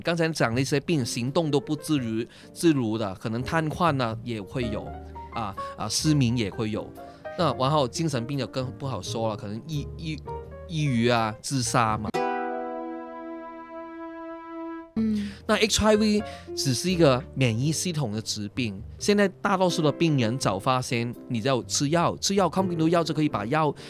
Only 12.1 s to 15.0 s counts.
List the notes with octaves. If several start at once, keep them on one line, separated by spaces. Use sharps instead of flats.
B3 E4 G4 B4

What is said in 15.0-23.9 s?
嗯、那 HIV 只是一个免疫系统的疾病，现在大多数的病人早发现，你就吃药，吃药抗病毒药就可以把药